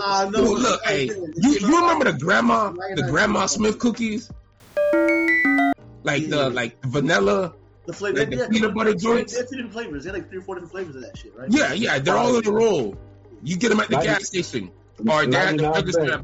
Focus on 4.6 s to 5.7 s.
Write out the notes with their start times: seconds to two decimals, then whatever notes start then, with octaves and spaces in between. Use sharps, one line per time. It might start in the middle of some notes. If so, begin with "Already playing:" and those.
4.77 D5
4.93 E4
5.08 C#7
5.28 B6
5.45 C#4
5.58 F5